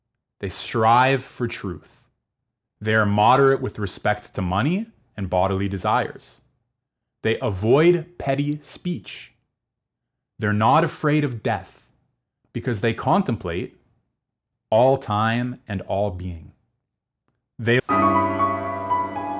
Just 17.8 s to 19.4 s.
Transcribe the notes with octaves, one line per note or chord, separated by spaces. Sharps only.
G2 G3 C#4 E4 D#6
C#6
B5
C#6
B5
G#5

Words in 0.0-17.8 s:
they strive for truth, they are moderate with respect to money and bodily desires. They avoid petty speech. They're not afraid of death because they contemplate all time and all being. They